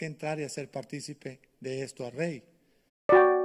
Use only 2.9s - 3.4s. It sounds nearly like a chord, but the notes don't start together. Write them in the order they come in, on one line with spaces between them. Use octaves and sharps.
D5 F#4 G5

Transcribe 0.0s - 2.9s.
que entrar y hacer partícipe de esto al rey.